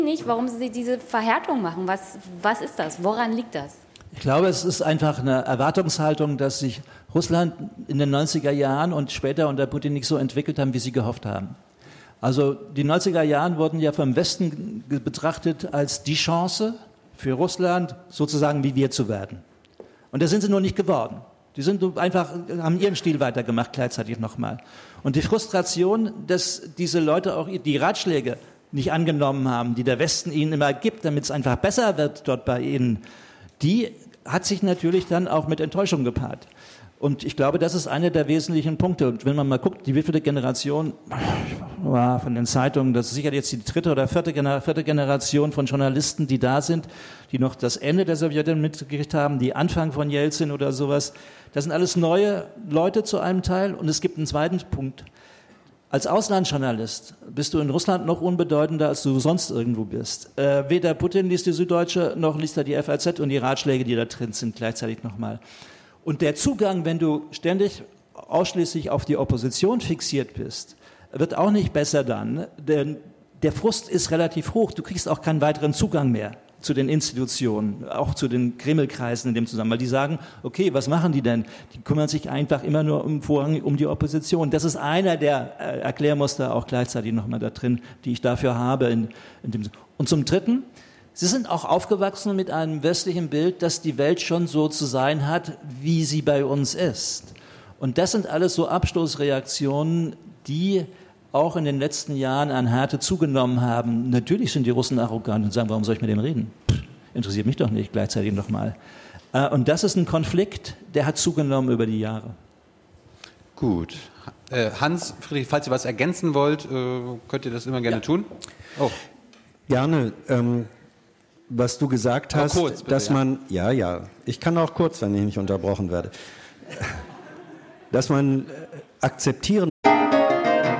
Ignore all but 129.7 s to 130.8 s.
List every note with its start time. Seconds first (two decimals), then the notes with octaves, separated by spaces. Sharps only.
129.84 A2 A#3 D4 G#4 E5 G5
130.12 C#4 C#5 D#5
130.30 F4
130.44 A#3 D#4 C5
130.63 B2 E3 A#3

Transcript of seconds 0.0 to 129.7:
nicht, warum Sie diese Verhärtung machen. Was, was ist das? Woran liegt das? Ich glaube, es ist einfach eine Erwartungshaltung, dass sich Russland in den 90er Jahren und später unter Putin nicht so entwickelt haben, wie sie gehofft haben. Also die 90er Jahren wurden ja vom Westen betrachtet als die Chance für Russland, sozusagen wie wir zu werden. Und da sind sie nur nicht geworden. Die sind einfach, haben ihren Stil weitergemacht, gleichzeitig nochmal. Und die Frustration, dass diese Leute auch die Ratschläge nicht angenommen haben, die der Westen ihnen immer gibt, damit es einfach besser wird dort bei ihnen, die hat sich natürlich dann auch mit Enttäuschung gepaart. Und ich glaube, das ist einer der wesentlichen Punkte. Und wenn man mal guckt, die wievielte Generation war von den Zeitungen, das ist sicher jetzt die dritte oder vierte, Gener vierte Generation von Journalisten, die da sind, die noch das Ende der Sowjetunion mitgekriegt haben, die Anfang von Jelzin oder sowas. Das sind alles neue Leute zu einem Teil. Und es gibt einen zweiten Punkt. Als Auslandsjournalist bist du in Russland noch unbedeutender, als du sonst irgendwo bist. Äh, weder Putin liest die Süddeutsche, noch liest er die FAZ und die Ratschläge, die da drin sind, gleichzeitig nochmal. Und der Zugang, wenn du ständig ausschließlich auf die Opposition fixiert bist, wird auch nicht besser dann, denn der Frust ist relativ hoch. Du kriegst auch keinen weiteren Zugang mehr zu den Institutionen, auch zu den Kremlkreisen in dem Zusammenhang, weil die sagen, okay, was machen die denn? Die kümmern sich einfach immer nur um vorrangig um die Opposition. Das ist einer der äh, Erklärmuster auch gleichzeitig nochmal da drin, die ich dafür habe. In, in dem Und zum Dritten, Sie sind auch aufgewachsen mit einem westlichen Bild, dass die Welt schon so zu sein hat, wie sie bei uns ist. Und das sind alles so Abstoßreaktionen, die auch in den letzten Jahren an Härte zugenommen haben. Natürlich sind die Russen arrogant und sagen, warum soll ich mit dem reden? Pff, interessiert mich doch nicht, gleichzeitig nochmal. Äh, Und das ist ein Konflikt, der hat zugenommen über die Jahre. Gut. Äh, Hans, Friedrich, falls ihr was ergänzen wollt, äh, könnt ihr das immer gerne tun. Oh. Gerne. Ähm, was du gesagt hast, kurz, bitte, dass ja. man, ja, ja, ich kann auch kurz, wenn ich nicht unterbrochen werde, dass man äh, akzeptieren